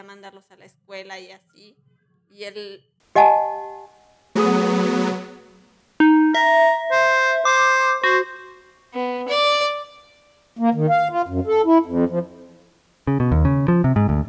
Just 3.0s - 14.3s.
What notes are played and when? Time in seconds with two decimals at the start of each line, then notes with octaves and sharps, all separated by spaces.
3.16 G4 D#5 F#5 G#5 A5
4.35 F#3 A3 B3 G#4 D#6
6.00 D#4
6.35 E5 A#5
6.92 C5
7.45 C5 D6
8.04 F#4 C5
8.94 B3
9.28 D5
10.59 A#3
10.75 D#3
10.90 F5
11.11 F4
11.28 F#2
11.47 A4
11.65 E4
11.86 F2
12.09 F3
13.07 C#3
13.20 B2
13.32 D#2
13.45 C#3
13.68 F3
13.84 C3
13.96 G#2
14.09 D2